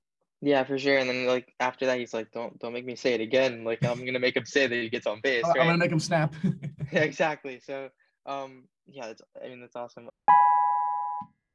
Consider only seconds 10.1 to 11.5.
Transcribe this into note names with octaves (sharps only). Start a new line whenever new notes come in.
G#5 B5